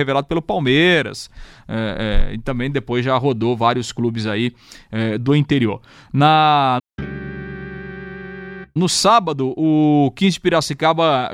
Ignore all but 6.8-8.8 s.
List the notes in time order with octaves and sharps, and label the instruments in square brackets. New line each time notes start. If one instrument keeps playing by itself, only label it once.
[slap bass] C#2 D3 [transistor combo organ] F#3 G4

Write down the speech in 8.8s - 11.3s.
no sábado, o 15 Piracicaba